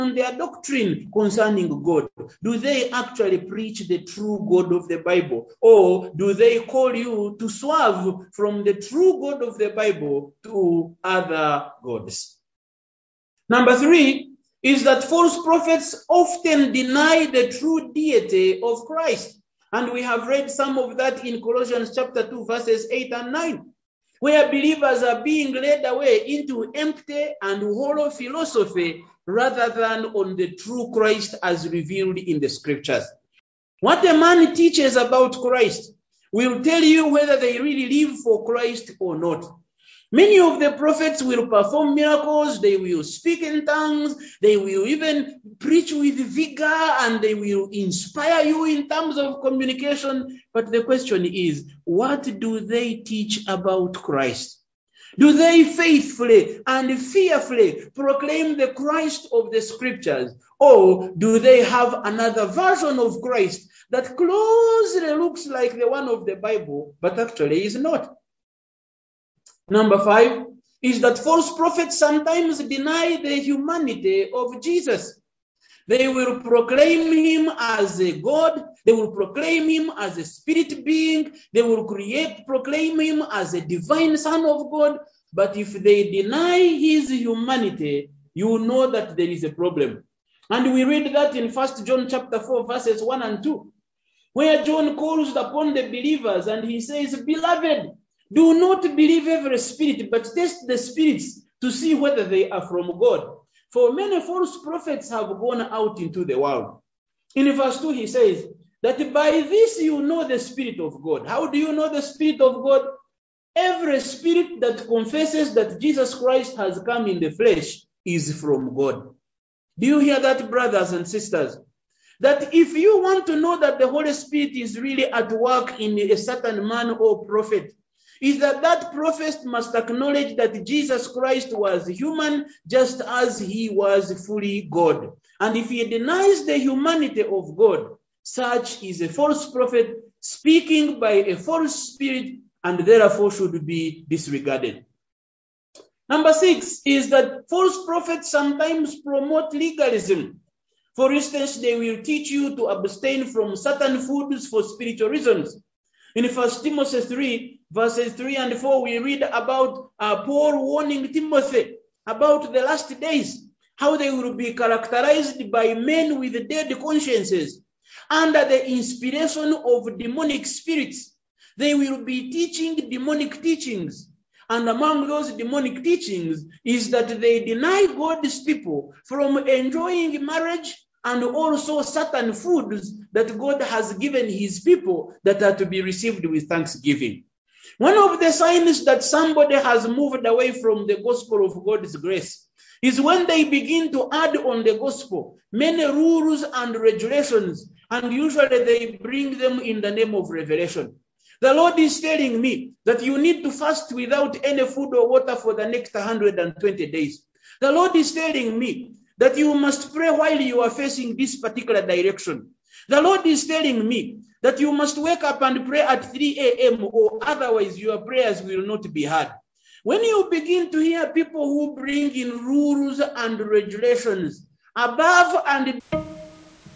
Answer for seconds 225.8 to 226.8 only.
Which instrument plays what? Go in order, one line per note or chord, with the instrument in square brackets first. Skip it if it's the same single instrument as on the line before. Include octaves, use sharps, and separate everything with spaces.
[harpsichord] D#4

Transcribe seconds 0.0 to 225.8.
on their doctrine concerning God. Do they actually preach the true God of the Bible? Or do they call you to swerve from the true God of the Bible to other gods? Number three is that false prophets often deny the true deity of Christ. And we have read some of that in Colossians chapter 2, verses 8 and 9 where believers are being led away into empty and hollow philosophy rather than on the true Christ as revealed in the scriptures. What a man teaches about Christ will tell you whether they really live for Christ or not. Many of the prophets will perform miracles, they will speak in tongues, they will even preach with vigor, and they will inspire you in terms of communication. But the question is, what do they teach about Christ? Do they faithfully and fearfully proclaim the Christ of the scriptures? Or do they have another version of Christ that closely looks like the one of the Bible, but actually is not? Number five is that false prophets sometimes deny the humanity of Jesus. They will proclaim him as a God. They will proclaim him as a spirit being. They will create, proclaim him as a divine son of God. But if they deny his humanity, you know that there is a problem. And we read that in First John chapter 4, verses 1 and 2, where John calls upon the believers and he says, Beloved, do not believe every spirit, but test the spirits to see whether they are from God. For many false prophets have gone out into the world. In verse 2, he says that by this you know the Spirit of God. How do you know the Spirit of God? Every spirit that confesses that Jesus Christ has come in the flesh is from God. Do you hear that, brothers and sisters? that if you want to know that the Holy Spirit is really at work in a certain man or prophet, is that that prophet must acknowledge that Jesus Christ was human just as he was fully God. And if he denies the humanity of God, such is a false prophet speaking by a false spirit and therefore should be disregarded. Number six is that false prophets sometimes promote legalism. For instance, they will teach you to abstain from certain foods for spiritual reasons. In 1 Timothy 3, verses 3 and 4, we read about uh, Paul warning Timothy about the last days, how they will be characterized by men with dead consciences under the inspiration of demonic spirits. They will be teaching demonic teachings. And among those demonic teachings is that they deny God's people from enjoying marriage and also certain foods that God has given his people that are to be received with thanksgiving. One of the signs that somebody has moved away from the gospel of God's grace is when they begin to add on the gospel many rules and regulations, and usually they bring them in the name of revelation. The Lord is telling me that you need to fast without any food or water for the next 120 days. The Lord is telling me that you must pray while you are facing this particular direction. The Lord is telling me that you must wake up and pray at 3 a.m. or otherwise your prayers will not be heard. When you begin to hear people who bring in rules and regulations above and